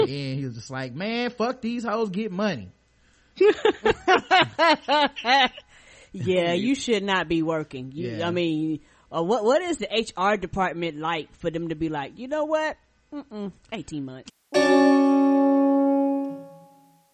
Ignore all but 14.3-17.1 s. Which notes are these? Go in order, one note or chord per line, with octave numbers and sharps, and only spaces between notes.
C#4 D4 F#4